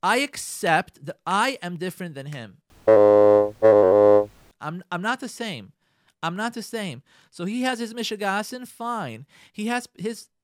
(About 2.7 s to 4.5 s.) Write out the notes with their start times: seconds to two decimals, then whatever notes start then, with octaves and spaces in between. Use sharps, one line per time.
2.88 A2
2.97 G#2
3.63 A2
3.73 G#2
3.83 F#2
3.92 G#2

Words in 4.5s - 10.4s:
I'm I'm not the same. I'm not the same. So he has his Mishigasin, fine. He has his